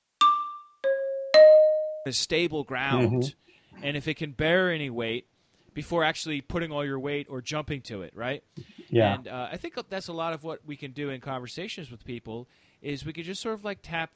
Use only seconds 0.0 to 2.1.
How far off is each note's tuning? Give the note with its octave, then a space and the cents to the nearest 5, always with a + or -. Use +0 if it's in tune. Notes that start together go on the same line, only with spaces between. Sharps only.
D6 +10
C#5 -40
D#5 -10